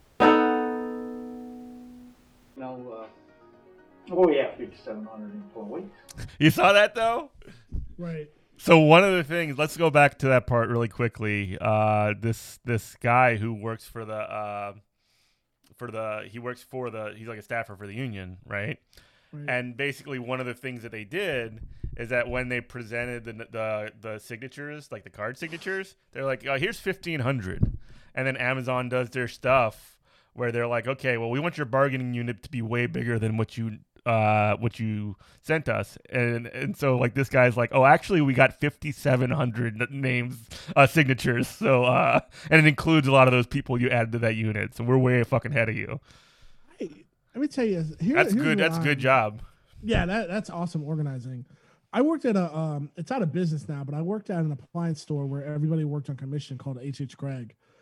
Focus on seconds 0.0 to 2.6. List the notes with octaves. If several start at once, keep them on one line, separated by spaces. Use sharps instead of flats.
B3 D#4 A4 F#5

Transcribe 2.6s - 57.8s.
know, uh, well, we have 5,700 employees. You saw that though? Right. So one of the things, let's go back to that part really quickly. Uh, this this guy who works for the uh, for the he works for the he's like a staffer for the union, right? Right. And basically, one of the things that they did is that when they presented the the, the signatures, like the card signatures, they're like, oh, "Here's fifteen hundred. and then Amazon does their stuff where they're like, "Okay, well, we want your bargaining unit to be way bigger than what you uh what you sent us," and and so like this guy's like, "Oh, actually, we got fifty seven hundred names uh signatures, so uh, and it includes a lot of those people you added to that unit, so we're way fucking ahead of you." Hey, let me tell you, here, That's good. That's a good I'm- job. Yeah, that that's awesome organizing. I worked at a um it's out of business now, but I worked at an appliance store where everybody worked on commission called hhgregg.